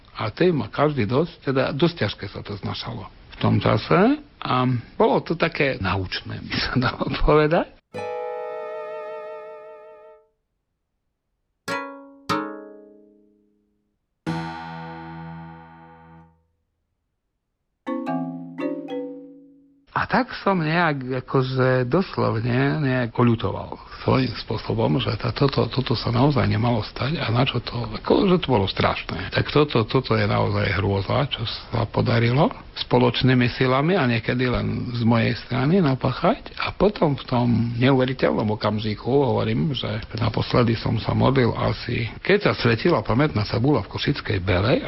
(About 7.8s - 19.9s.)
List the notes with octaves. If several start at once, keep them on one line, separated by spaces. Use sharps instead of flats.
A4 B4 D5 D#5 G#5
C#4 A#4 B4
G#3 C#4 D#4 A4
E2 E3
B3 C#4 E4 C5 C#6
E3 C4 E5 F#5 G#5 D6
C#4 D4 E4 F#4 C5 D5
C#4 B4 G5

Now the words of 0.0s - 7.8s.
a tej má každý dosť, teda dosť ťažké sa to znašalo v tom čase a bolo to také naučné, by sa dalo povedať.